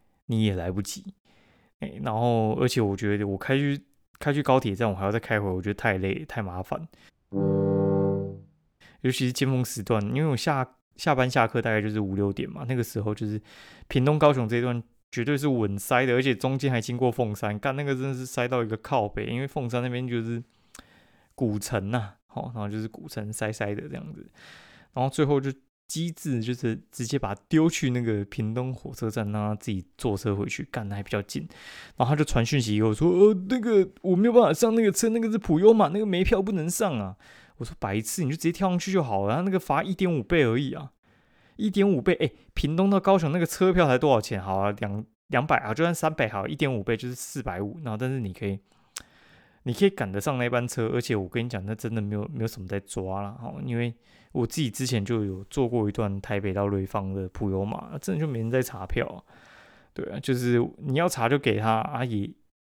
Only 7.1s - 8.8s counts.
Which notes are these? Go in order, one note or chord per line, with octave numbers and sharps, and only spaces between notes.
G2 D#3